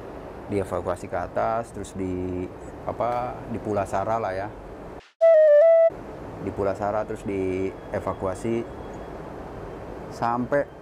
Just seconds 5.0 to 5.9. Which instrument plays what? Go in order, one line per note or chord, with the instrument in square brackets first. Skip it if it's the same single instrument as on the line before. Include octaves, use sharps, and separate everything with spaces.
[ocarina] E5
D#5
D5
E5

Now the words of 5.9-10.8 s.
di Pulasara terus dievakuasi sampai